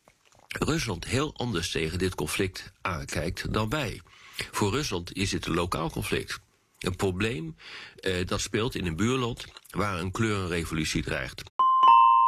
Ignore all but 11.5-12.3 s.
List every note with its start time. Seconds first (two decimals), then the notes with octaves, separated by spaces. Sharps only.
11.59 C6
11.83 C6
11.88 A#5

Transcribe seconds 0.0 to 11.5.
Rusland heel anders tegen dit conflict aankijkt dan wij. Voor Rusland is het een lokaal conflict. Een probleem eh, dat speelt in een buurland waar een kleurenrevolutie dreigt.